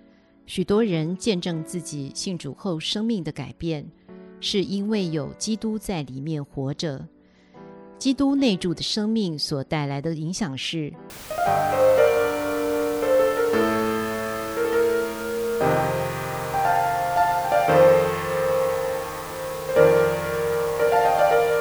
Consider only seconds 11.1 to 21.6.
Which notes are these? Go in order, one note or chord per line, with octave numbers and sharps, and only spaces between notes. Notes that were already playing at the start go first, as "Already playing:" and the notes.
D#5
F5
G2 D3 D#5 G5
C5 D#5
A#4 D5
A4 C5
A4
A#4
A2 A4
A#4
A4
A#4
F2 C3 D#3 D#5 G5
G5
F5 A5
F5 A5
G5
D5 F5
F2 D#3 A4 C5
C5
F2 D#3 A#4 D5
A#4 D5
F5 A5
D#5 G5
D5 F5
A#4 D5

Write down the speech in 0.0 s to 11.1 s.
许多人见证自己信主后生命的改变，是因为有基督在里面活着。基督内住的生命所带来的影响是，